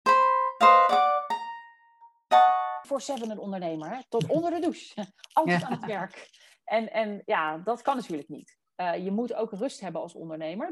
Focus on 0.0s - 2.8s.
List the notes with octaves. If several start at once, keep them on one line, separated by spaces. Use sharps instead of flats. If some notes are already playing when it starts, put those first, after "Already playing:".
C5 B5
B4 C5 D#5 F5
D5 F#5 D6
A#5
D#5 F#5 A5 C#6